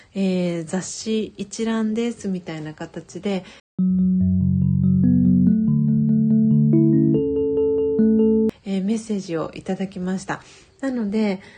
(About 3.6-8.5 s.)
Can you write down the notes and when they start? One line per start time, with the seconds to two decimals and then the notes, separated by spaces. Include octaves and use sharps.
3.79 F#3
3.99 F#3
4.21 F#2
4.41 C#3
4.62 C#3
4.84 F#3
5.04 B3
5.25 F#3
5.47 A3
5.68 D3
5.88 A3
6.09 A3
6.31 A3
6.51 D3
6.73 E4
6.93 C#4
7.14 A4
7.36 A4
7.57 A4
7.78 A4
7.99 A3
8.19 A4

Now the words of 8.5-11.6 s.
えー、メッセージをいただきました。なので